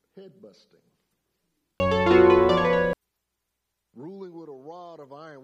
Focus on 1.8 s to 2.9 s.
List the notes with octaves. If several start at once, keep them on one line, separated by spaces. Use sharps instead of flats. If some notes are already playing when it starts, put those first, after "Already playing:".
Already playing: F#2 C#5
A4
F4
B3 F#4
B4
F3 D5
C#5
B4
C#5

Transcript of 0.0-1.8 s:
head busting.